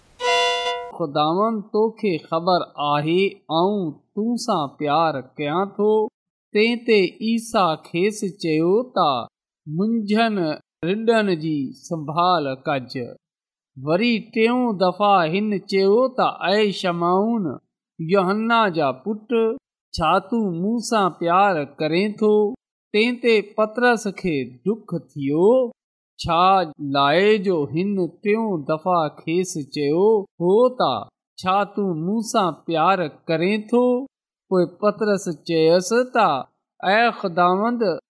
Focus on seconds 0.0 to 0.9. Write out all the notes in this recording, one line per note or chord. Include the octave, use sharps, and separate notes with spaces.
B4 F5